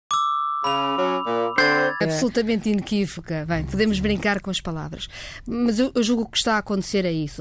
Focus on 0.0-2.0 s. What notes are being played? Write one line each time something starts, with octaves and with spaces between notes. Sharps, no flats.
D6 E6
C#3 B5 F7
F#3 C#4
A#2
D3 C4 C5 G#6 A6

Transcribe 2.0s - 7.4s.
Absolutamente a... inequívoca. Bem, podemos brincar com as palavras. Mas eu, eu julgo que o que está a acontecer é isso.